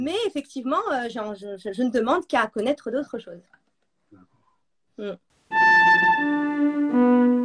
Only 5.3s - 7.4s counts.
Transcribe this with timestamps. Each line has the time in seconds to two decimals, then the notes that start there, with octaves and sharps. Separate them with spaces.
5.54 A5
6.19 D4
6.91 B3